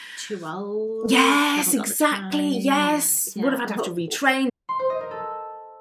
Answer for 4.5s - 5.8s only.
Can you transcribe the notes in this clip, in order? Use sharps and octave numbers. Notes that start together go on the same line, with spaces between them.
C6
C5
D#5
A#4
A4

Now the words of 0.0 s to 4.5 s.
Too old. Yes, haven't got the exactly. Yes. Yeah. What if I'd have to retrain?